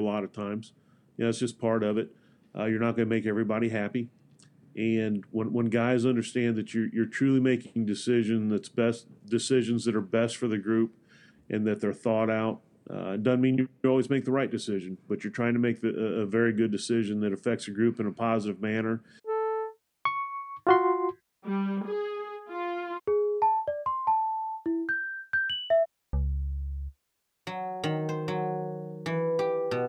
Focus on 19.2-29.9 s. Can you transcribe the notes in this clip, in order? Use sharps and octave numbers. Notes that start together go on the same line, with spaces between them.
A4
C#6
F4 F#4 C6
G3
G#4
F4
G#4
A5
D5
C6
A5
E4
G6
G6
F#7
E5
C#2
F#3
D#3
C5
F#3
E3
G4
B2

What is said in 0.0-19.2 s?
a lot of times. Yeah, it's just part of it. Uh, you're not going to make everybody happy, and when when guys understand that you're you're truly making decision that's best decisions that are best for the group, and that they're thought out uh, it doesn't mean you always make the right decision, but you're trying to make the, a very good decision that affects a group in a positive manner,